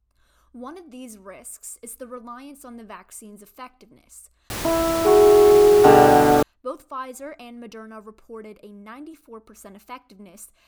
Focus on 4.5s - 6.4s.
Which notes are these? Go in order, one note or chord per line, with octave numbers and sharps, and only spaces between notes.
E4
F#4 G#4
B2 D3 G3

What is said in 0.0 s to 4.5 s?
One of these risks is the reliance on the vaccine's effectiveness.